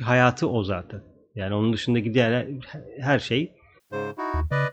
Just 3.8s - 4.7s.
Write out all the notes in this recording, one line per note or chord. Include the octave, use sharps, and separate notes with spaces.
G#2 C#3 C5
D#4 E4 F#4
D#2
C#3 B4 D5 D#5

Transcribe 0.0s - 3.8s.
hayatı o zaten. Yani onun dışındaki diğer her şey